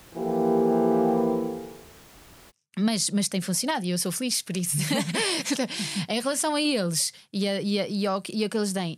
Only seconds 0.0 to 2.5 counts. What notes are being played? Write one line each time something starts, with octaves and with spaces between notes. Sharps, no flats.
E3 F3 A#3 G4 A4